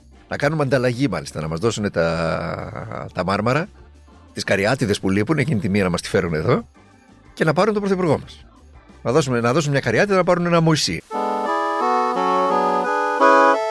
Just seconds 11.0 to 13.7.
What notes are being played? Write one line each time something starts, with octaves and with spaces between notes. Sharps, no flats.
G#3 B3 D4 A4
E4 G#4 D5
B3 F#4 A4
F#3 C#4 F#4 A4
F#3 B3 D4 G#4
D4 G#4 B4
C#4 E4 G#4 B4
A4 E5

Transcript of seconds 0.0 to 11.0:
Να κάνουμε ανταλλαγή μάλιστα, να μας δώσουν τα, τα μάρμαρα τις καριάτιδες που λείπουν, εκείνη τη μία να μας τη φέρουν εδώ και να πάρουν τον πρωθυπουργό μας. Να δώσουμε, να δώσουν μια καριάτιδα να πάρουν ένα μοϊσί.